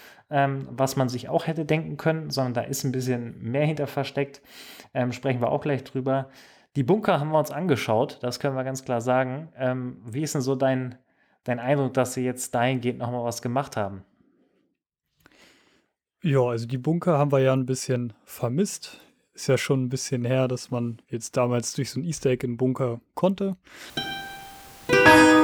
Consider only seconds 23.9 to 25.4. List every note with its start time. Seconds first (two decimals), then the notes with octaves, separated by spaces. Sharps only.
23.97 G5
24.89 G4 B4
25.06 D#4 G#6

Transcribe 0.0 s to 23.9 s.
ähm, was man sich auch hätte denken können, sondern da ist ein bisschen mehr hinter versteckt. Ähm, sprechen wir auch gleich drüber. Die Bunker haben wir uns angeschaut, das können wir ganz klar sagen. Ähm, wie ist denn so dein, dein Eindruck, dass sie jetzt dahingehend nochmal was gemacht haben? Ja, also die Bunker haben wir ja ein bisschen vermisst. Ist ja schon ein bisschen her, dass man jetzt damals durch so ein Easter Egg in den Bunker konnte.